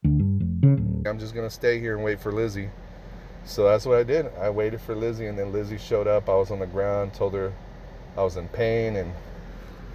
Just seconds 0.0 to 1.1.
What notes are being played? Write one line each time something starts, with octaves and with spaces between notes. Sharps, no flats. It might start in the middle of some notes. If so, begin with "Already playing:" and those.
D2
G2
F1
C#3
D1